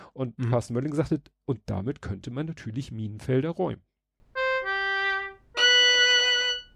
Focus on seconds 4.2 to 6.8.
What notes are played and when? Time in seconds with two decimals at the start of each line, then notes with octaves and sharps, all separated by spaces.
4.36 C5
4.65 G4
5.57 B4 F#6